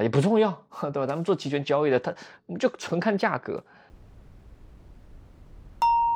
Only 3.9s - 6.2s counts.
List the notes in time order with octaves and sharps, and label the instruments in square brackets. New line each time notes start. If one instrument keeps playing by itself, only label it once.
[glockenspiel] A#5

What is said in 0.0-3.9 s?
也不重要，对吧？咱们做期权交易的，他就纯看价格，